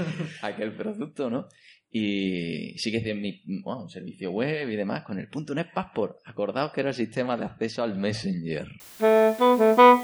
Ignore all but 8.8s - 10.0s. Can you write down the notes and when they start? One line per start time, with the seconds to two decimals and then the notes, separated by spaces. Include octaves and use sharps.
9.02 A3
9.40 B3
9.59 A3
9.78 B3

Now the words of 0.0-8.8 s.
aquel producto, ¿no? Y sí que es mi bueno, un servicio web y demás con el .NET Passport. Acordaos que era el sistema de acceso al Messenger.